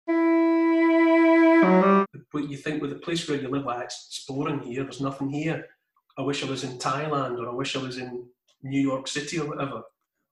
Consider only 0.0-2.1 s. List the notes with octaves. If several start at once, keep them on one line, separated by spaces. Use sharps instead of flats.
E4
F#3
G3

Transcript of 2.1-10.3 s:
what you think with the place where you live, well, it's boring here, there's nothing here. I wish I was in Thailand or I wish I was in New York City or whatever.